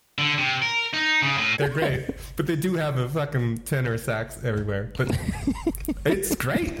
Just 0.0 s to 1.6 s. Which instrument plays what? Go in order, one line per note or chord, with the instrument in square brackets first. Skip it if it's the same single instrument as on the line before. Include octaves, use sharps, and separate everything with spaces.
[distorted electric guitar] D3
C3
A#4
D#4
C#3
A2